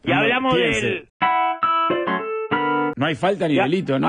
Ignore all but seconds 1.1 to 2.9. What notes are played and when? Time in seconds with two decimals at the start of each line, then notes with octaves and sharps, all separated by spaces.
1.22 E4 F#5 B5
1.63 E4 E6
1.90 F4 C5 D5
2.07 F#3 A3 C#4 C6
2.19 A4
2.51 D3 B3 A#4 B5 F6